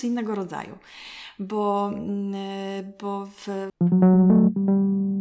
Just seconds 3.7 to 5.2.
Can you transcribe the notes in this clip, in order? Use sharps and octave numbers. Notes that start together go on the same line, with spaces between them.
F3
F#3
F#3
G3
A3
G3
G3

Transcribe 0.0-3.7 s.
innego rodzaju. Bo, mm, y, bo w